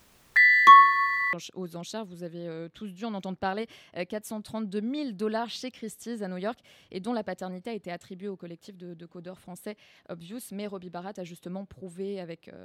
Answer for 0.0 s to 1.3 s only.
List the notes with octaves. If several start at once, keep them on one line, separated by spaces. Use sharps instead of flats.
A6 B6
C#6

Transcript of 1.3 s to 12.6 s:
aux enchères, vous avez tous dû en entendre parler, 432 000 dollars chez Christie's à New York et dont la paternité a été attribuée au collectif de, codeurs français Obvious. Mais Robbie Barat a justement prouvé avec